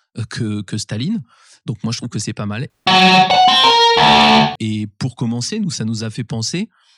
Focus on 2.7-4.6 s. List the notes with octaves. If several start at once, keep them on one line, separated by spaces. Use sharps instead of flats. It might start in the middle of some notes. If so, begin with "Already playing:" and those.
F#3
F#5
C4
A#4
D2